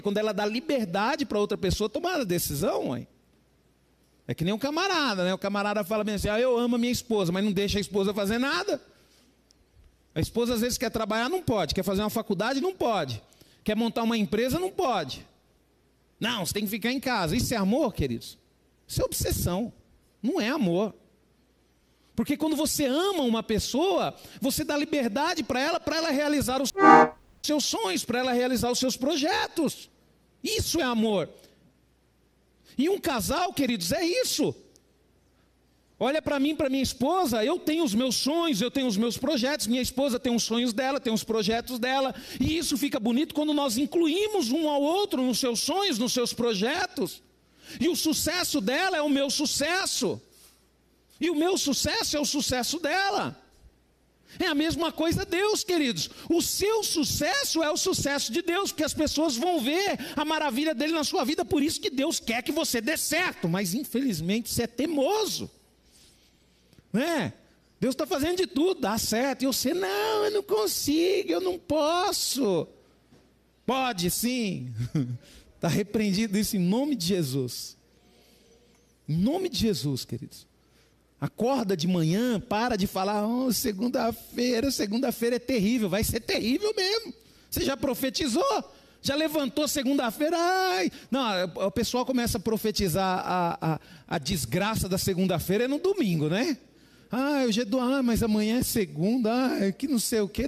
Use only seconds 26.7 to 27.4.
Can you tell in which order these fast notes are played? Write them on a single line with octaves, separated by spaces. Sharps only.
G4 E3 D#4 B3 D#3